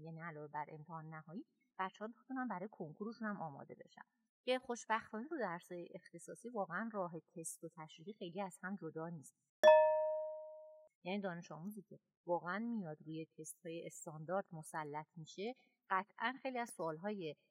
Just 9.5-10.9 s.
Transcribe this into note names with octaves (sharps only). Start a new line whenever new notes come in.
D#5 A#5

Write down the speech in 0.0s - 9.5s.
یعنی علاوه بر امتحان نهایی بچه ها بتونن برای کنکورشون هم آماده بشن. که خوشبختانه تو درس اختصاصی واقعا راه تست و تشریحی خیلی از هم جدا نیست.